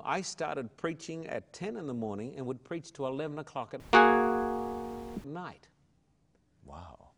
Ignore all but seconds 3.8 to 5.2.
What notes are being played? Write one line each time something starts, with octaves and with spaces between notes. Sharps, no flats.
A#3 F#4 G#4 F#5 G#5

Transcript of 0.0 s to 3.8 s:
I started preaching at 10 in the morning and would preach to 11 o'clock at